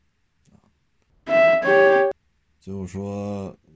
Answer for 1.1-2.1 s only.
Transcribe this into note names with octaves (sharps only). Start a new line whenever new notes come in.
E5
G4 C#5